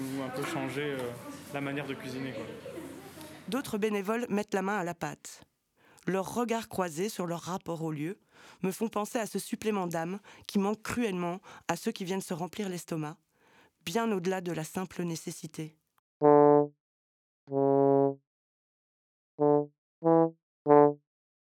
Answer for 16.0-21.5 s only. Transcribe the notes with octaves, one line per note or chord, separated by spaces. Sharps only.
D3
C#3
D3
E3
D3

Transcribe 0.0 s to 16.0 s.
un peu changer la manière de cuisiner. D'autres bénévoles mettent la main à la pâte. Leurs regards croisés sur leur rapport au lieu me font penser à ce supplément d'âme qui manque cruellement à ceux qui viennent se remplir l'estomac, bien au-delà de la simple nécessité.